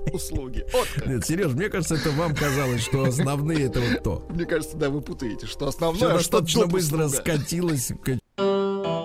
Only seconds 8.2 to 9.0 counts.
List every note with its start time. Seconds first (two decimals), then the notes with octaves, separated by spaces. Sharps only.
8.38 G3
8.84 E3